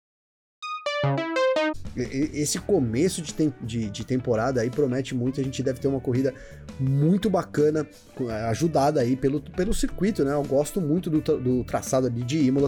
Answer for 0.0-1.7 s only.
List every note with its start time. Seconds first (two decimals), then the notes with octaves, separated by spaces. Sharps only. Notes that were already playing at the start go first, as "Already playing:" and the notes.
0.62 D#6
0.86 D5
1.03 C#3
1.18 E4
1.36 C5
1.56 D#4